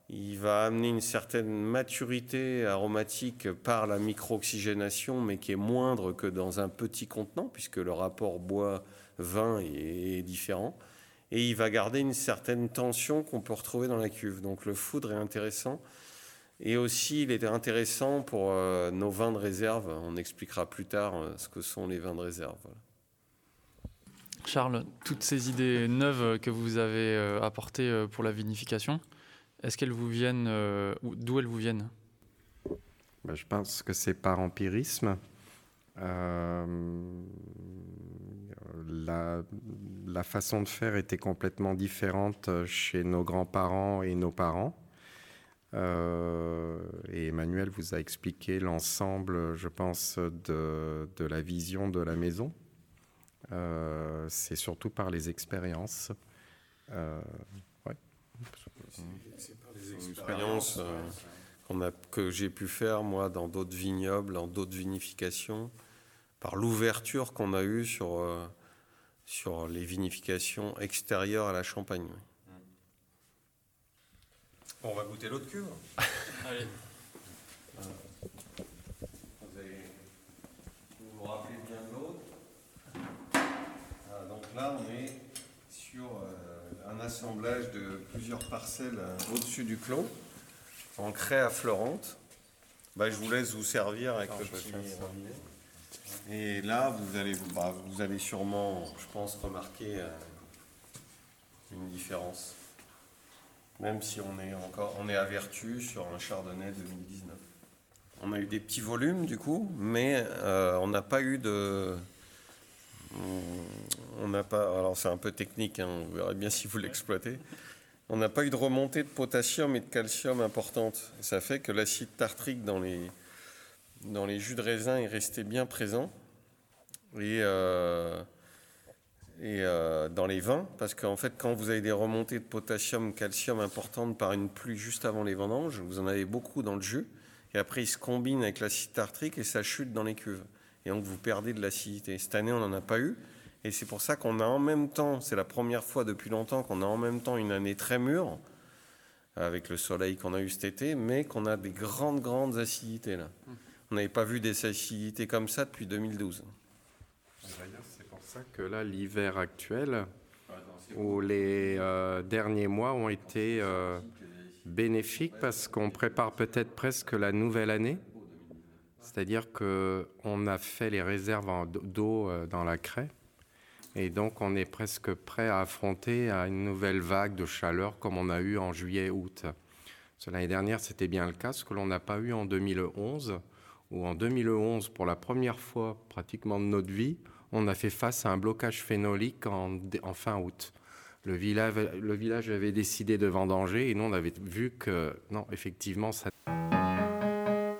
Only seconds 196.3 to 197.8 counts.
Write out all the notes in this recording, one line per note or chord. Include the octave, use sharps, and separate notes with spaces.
E2
F#2
G#3
G#3
G#3